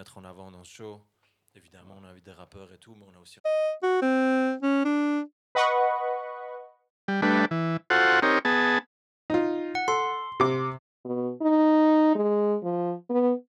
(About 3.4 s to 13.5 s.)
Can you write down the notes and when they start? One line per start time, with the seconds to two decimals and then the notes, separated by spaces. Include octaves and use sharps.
3.45 D#5
3.83 F#4
4.02 C4
4.62 C#4
4.85 D4
5.55 B4 D#5 F#5 B5 C#6
7.08 G3
7.22 G3 A3 D4 B4
7.51 E3
7.90 F4 F#4 A4 C5 F#5
8.22 C4 D#4 G4 A#4 C#5
8.45 B3 G#4 A5
9.30 D#4 F4
9.75 F#5
9.88 A4 C6
10.40 C3 D6
11.05 B2
11.42 D#4
12.15 G#3
12.63 F3
13.10 B3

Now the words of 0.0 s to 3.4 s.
mettre en avant dans ce show. Évidemment, on invite des rappeurs et tout, mais on a aussi